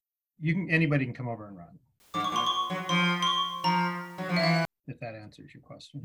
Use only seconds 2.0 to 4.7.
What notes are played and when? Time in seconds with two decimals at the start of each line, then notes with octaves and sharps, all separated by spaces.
2.14 G#2 D6
2.24 C#6
2.32 A#2
2.36 C6
2.47 C#6
2.70 F#3
2.89 F3 C6
3.22 C6
3.27 C#6
3.64 F3 A#5
4.18 F#3
4.29 F3
4.37 E5
4.39 E3 F5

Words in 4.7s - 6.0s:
if that answers your question.